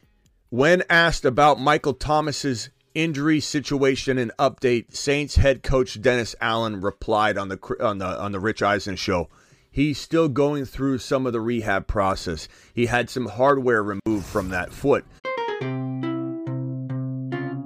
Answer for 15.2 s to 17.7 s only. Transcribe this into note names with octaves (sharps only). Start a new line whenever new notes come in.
C5
A#4
G#4
C3 G4
E4
C3
C3
C#3 F4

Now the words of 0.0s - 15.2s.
When asked about Michael Thomas's injury situation and update, Saints head coach Dennis Allen replied on the on the on the Rich Eisen show. He's still going through some of the rehab process. He had some hardware removed from that foot